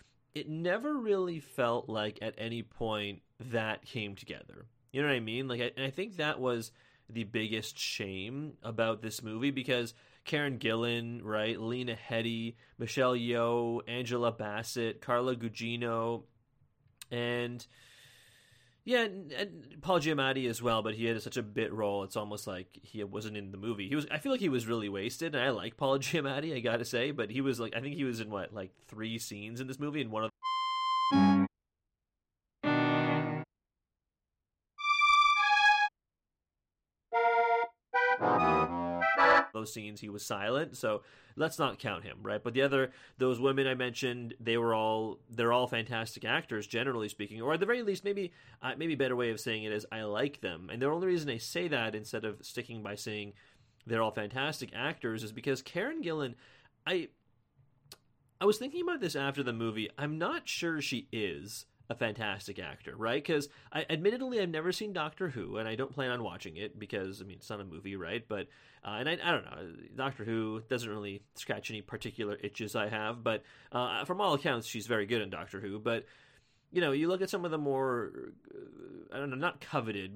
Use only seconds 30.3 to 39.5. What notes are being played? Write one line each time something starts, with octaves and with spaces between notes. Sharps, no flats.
C6
G2 C#4 G#5
B2 D#3 D4
D6
G#5
A#4 F5
B4 G5
G#2 B2 D3 E3 F3 G#3
D#2 E3 B3 D#6
F2
E5 G5
C#4 E4 B4 D5 A5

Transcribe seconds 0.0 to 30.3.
it never really felt like at any point that came together. You know what I mean? Like, I, and I think that was the biggest shame about this movie because Karen Gillan, right, Lena Headey, Michelle Yeoh, Angela Bassett, Carla Gugino, and yeah, and, and, Paul Giamatti as well, but he had such a bit role. It's almost like he wasn't in the movie. He was. I feel like he was really wasted, and I like Paul Giamatti. I got to say, but he was like. I think he was in what like three scenes in this movie, and one of